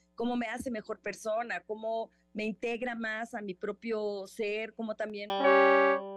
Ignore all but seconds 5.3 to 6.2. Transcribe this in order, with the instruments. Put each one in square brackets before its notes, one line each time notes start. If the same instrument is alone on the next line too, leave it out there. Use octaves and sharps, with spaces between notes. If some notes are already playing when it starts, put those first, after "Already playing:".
Already playing: [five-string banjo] G3
[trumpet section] C#4 G4 C#5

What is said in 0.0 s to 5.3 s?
cómo me hace mejor persona, cómo me integra más a mi propio ser, cómo también